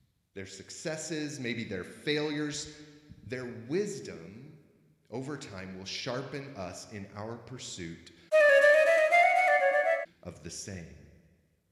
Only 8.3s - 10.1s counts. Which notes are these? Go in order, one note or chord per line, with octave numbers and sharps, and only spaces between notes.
D#5
D5
C#5
D5
D#5
E5
D#5
F5
F#5
F#5
D5
C#5
D5
E5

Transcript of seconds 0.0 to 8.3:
their successes, maybe their failures, their wisdom over time will sharpen us in our pursuit